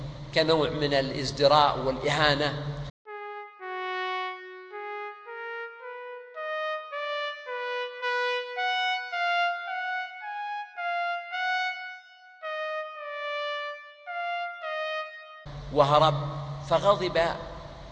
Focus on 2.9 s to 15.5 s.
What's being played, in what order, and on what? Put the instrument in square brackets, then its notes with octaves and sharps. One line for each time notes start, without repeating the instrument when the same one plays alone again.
[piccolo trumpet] G#4
F#4
G#4
A#4
B4
D#5
D5
B4
B4
F#5
F5
F#5
G#5
F5
F#5
D#5
D5
F5
D#5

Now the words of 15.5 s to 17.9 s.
وهرب فغضب